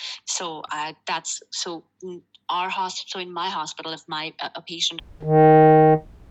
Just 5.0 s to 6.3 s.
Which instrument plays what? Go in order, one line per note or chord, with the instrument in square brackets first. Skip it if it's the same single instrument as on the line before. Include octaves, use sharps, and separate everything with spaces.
[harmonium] D#3